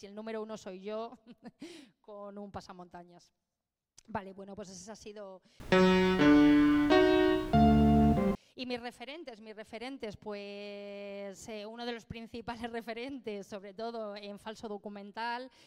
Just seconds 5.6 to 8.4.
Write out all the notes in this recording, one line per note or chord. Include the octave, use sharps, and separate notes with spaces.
F#3
D3 D4
D#4 F#4
D2 A3 F5
G3 C5